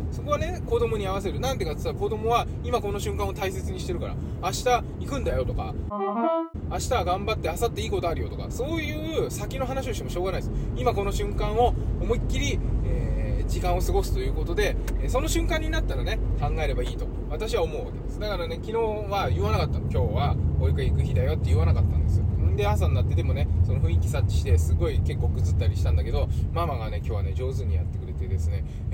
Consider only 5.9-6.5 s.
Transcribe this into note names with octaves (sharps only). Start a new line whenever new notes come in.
G#3
G4
G#3
A#3
E4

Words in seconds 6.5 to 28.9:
明日は頑張って明後日いいことあるよとか、そういう先の話をしてもしょうがないです。今この瞬間を思いっきり、えー、時間を過ごすということで、その瞬間になったらね、考えればいいと、私は思うわけです。だからね、昨日は言わなかったの。今日は保育園行く日だよって言わなかったんで。朝になってでもねその雰囲気察知してすごい結構ぐずったりしたんだけどママがね今日はね上手にやってくれてですね